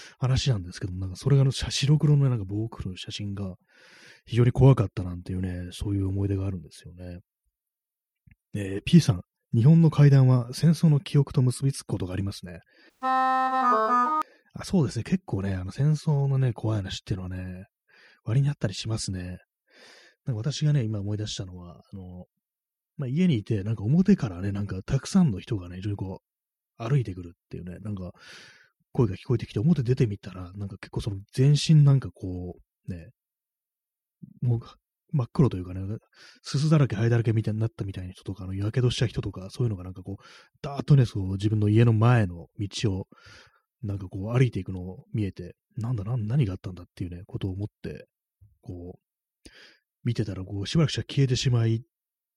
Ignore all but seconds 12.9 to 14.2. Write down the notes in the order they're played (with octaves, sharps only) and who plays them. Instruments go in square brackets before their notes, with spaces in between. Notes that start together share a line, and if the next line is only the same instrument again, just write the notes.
[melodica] C4
C4
B3
A3
B3
D#4